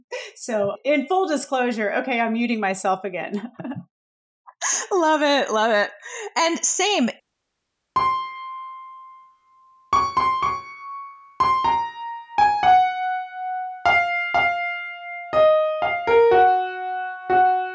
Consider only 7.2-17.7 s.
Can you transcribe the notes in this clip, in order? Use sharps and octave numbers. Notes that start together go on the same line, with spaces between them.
C6
C#6
C6
C#6
C6
A#5
G#5
F#5
F5
F5
D#5
F5
A#4
F#4
F#4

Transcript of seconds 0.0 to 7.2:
so, in full disclosure, okay, I'm muting myself again. love it, love it. And same,